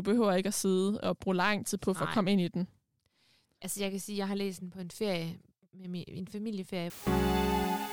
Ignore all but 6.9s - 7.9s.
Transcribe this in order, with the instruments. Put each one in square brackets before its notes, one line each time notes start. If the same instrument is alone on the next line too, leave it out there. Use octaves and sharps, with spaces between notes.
[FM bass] C2 [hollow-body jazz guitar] F#3 [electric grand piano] G#3 C#4 [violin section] G#4 F#5 A5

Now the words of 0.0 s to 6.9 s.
behøver ikke at sidde og bruge lang tid på for Nej. at komme ind i den. Altså jeg kan sige, at jeg har læst den på en ferie, med min, en familieferie,